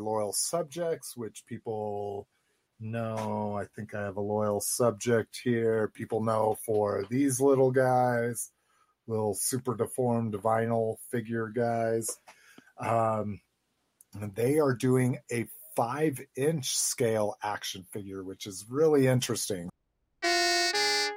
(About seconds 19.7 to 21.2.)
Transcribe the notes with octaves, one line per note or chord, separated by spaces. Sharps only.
F4 F#4
D4 G#4